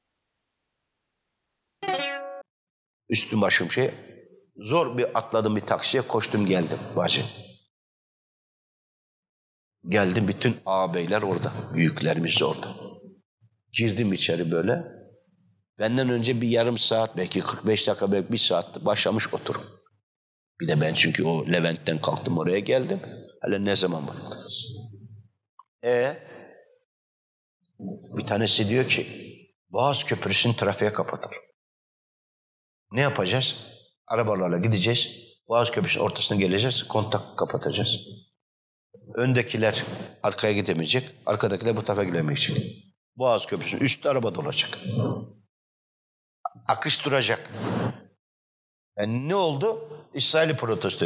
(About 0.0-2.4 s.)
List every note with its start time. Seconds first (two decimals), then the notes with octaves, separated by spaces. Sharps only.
1.83 G4
1.88 F#4
1.93 C4
1.98 C#4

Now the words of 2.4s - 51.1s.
Üstüm başım şey. Zor bir atladım bir taksiye koştum geldim bacı. Geldim bütün ağabeyler orada, büyüklerimiz orada. Girdim içeri böyle. Benden önce bir yarım saat, belki 45 dakika, belki bir saat başlamış oturum. Bir de ben çünkü o Levent'ten kalktım oraya geldim. Hele ne zaman bak. E bir tanesi diyor ki Boğaz Köprüsü'nü trafiğe kapatır. Ne yapacağız? Arabalarla gideceğiz. Boğaz Köprüsü'nün ortasına geleceğiz. Kontak kapatacağız. Öndekiler arkaya gidemeyecek. Arkadakiler bu tarafa gidemeyecek. Boğaz Köprüsü'nün üstü araba dolacak. Akış duracak. Yani ne oldu? İsrail'i protesto